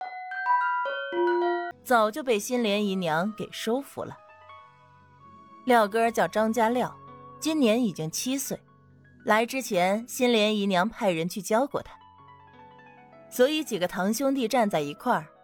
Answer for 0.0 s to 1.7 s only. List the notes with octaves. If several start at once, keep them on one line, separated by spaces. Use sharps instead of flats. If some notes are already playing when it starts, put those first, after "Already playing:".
F#5
G6
B5
F6
C#5
F4
F#6
F5